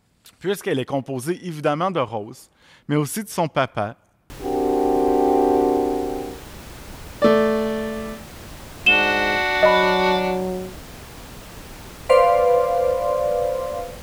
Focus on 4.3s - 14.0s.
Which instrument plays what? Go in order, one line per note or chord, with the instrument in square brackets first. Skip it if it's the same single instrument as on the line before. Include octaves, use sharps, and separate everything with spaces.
[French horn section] C4 D4 F#4 G4 A#4
[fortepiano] A3 D5
[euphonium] G#2 [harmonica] D4 F#4 [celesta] E7 G7
[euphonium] F#3 [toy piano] D#5 B5
[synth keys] B4 C5 D5 F5 C6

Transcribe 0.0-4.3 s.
puisqu'elle est composée évidemment de Rose, mais aussi de son papa,